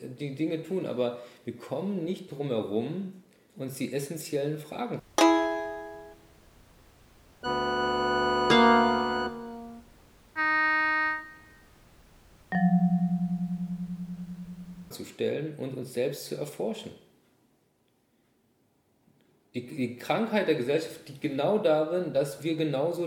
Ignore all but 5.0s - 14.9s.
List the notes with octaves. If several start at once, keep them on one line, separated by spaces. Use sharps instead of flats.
E4 G#4
D2 B3 F#6
A#3 F5
D#4
F3 F#3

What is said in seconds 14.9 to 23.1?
zu stellen und uns selbst zu erforschen. Die, die Krankheit der Gesellschaft liegt genau darin, dass wir genauso